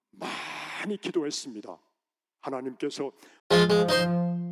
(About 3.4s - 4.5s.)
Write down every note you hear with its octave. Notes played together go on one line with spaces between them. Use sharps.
F3 G#3 F4
F3 G#3
D#4 C5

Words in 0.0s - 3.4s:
많이 기도했습니다. 하나님께서